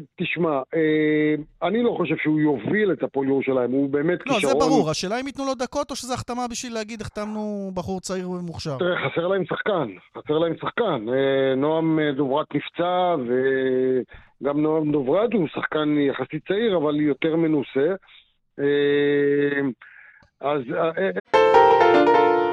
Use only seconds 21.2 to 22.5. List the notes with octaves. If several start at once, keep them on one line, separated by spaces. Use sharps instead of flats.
A4 C5
G4 A#4
A#4
F4 A4
D4 F4
A#4
F4 A4